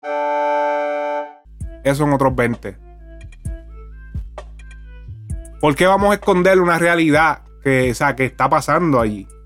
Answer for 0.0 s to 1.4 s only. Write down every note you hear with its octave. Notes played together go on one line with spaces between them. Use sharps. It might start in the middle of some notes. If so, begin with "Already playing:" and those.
D4 A4 F#5 G5